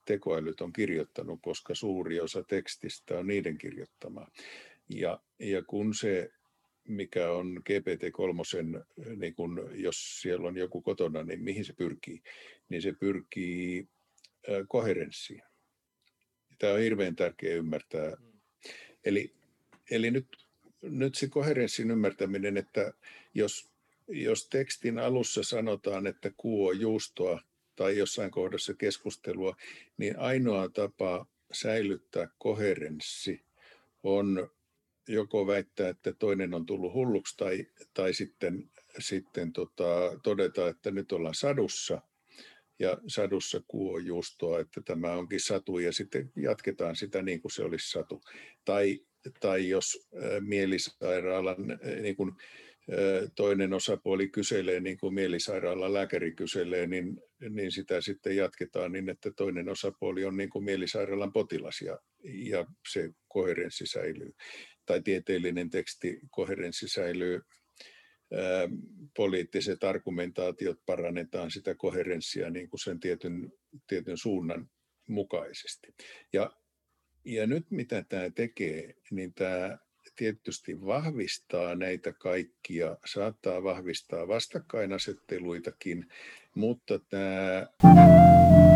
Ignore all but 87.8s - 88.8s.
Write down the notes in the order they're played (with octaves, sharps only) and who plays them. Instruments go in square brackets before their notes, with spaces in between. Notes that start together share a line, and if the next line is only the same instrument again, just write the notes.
[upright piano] F1 F2 D3 [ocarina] G5
[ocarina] F5
E5
F5
[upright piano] F1 D3 [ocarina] E5